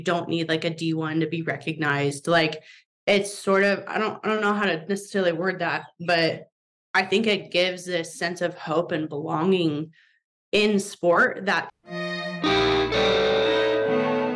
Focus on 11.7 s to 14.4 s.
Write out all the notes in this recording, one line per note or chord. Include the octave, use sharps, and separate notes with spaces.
F3 D#5
A#1 D#4 E4 G4
G3 A4 C#5 D#5
D#4 E4
D#3 A3 B3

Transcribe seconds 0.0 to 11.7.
don't need like a D1 to be recognized. Like it's sort of I don't I don't know how to necessarily word that, but I think it gives this sense of hope and belonging in sport that